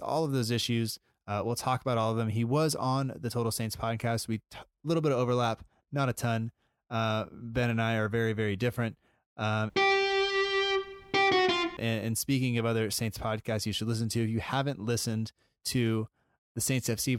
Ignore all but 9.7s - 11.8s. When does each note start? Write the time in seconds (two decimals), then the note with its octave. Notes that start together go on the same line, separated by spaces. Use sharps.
9.77 G4
11.14 G4
11.32 F#4
11.49 F4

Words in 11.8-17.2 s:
and, and speaking of other Saints podcasts, you should listen to. If you haven't listened to the Saints FC